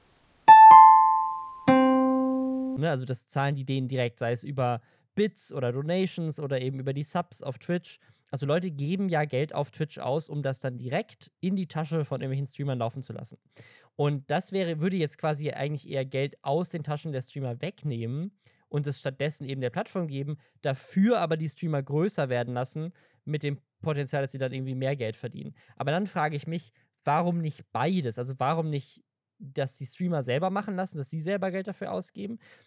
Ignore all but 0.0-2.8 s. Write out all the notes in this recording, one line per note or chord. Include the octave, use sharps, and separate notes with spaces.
A5
C6
C4